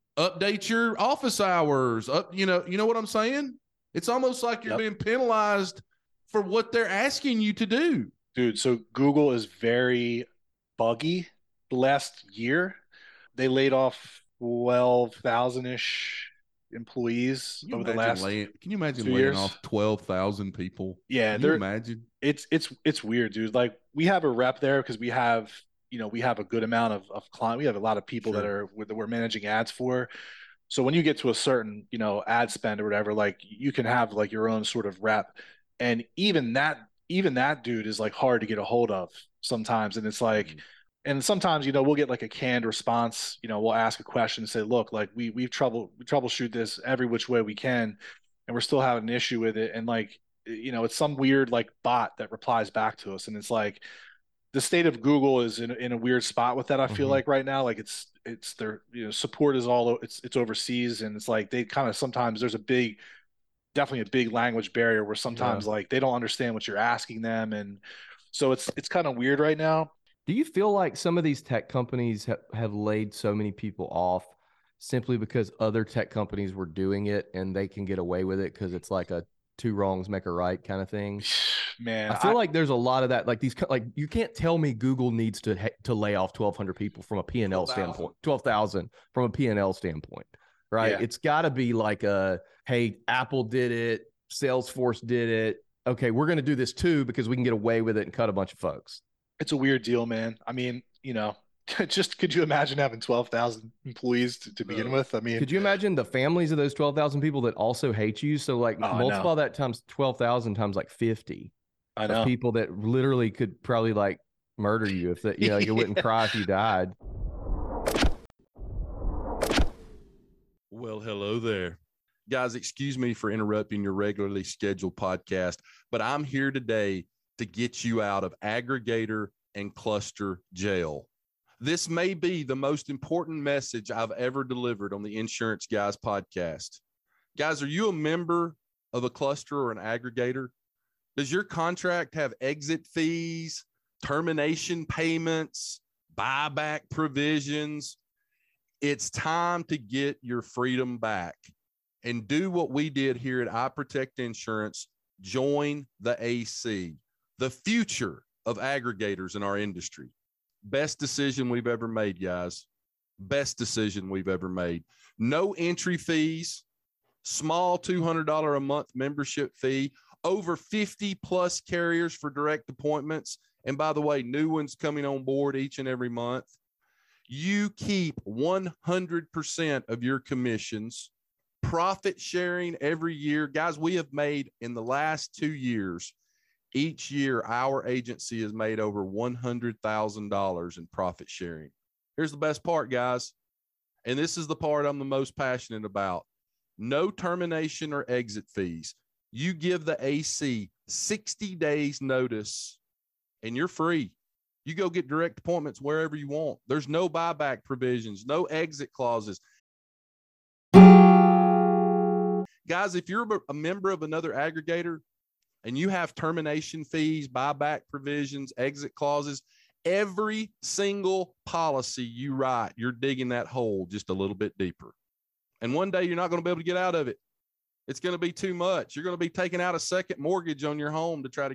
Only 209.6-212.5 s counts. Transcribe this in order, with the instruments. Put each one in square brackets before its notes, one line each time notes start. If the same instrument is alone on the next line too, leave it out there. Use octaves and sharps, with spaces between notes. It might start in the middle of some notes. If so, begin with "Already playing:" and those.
[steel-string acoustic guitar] F#3 F4 G4 G#4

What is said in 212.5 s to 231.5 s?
Guys, if you're a member of another aggregator, and you have termination fees, buyback provisions, exit clauses, every single policy you write, you're digging that hole just a little bit deeper. And one day you're not going to be able to get out of it. It's going to be too much. You're going to be taking out a second mortgage on your home to try to